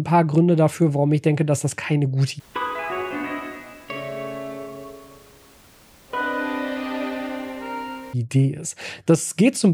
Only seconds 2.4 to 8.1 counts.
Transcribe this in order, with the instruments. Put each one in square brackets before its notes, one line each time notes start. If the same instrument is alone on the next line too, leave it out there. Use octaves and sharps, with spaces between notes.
[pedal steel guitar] G#4 B4 B5 D6 D#6
E5 G#5
F#4 C#5
B3 D4 C5
E4 D#5
[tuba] C#3 [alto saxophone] A3 [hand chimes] G#4 D5 B6 [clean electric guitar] C#5
[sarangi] C4 [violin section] D4 G4 [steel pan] B4 [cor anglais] D#5
[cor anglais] A#4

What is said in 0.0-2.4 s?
paar Gründe dafür, warum ich denke, dass das keine gute